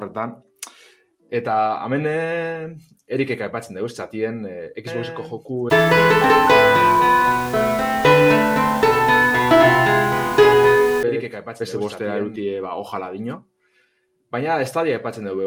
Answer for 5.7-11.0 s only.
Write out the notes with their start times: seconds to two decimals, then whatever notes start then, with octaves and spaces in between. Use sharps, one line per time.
5.71 E3 A4
5.91 B4
5.97 G#3
6.10 A4
6.24 C4
6.30 A4
6.49 A2 B4
6.75 F3
7.01 B3
7.27 B2
7.53 A3
7.79 C4
8.05 D3 B4
8.30 A3
8.56 C4
8.83 B2 A4
9.08 B3
9.34 B2
9.51 E4
9.60 C3 F4
9.86 G#3
10.12 B3
10.38 B2 G#4
10.64 B3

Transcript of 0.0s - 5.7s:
horretan. Eta hemen eh, Erikek aipatzen dugu, zatien, eh, Xboxeko joku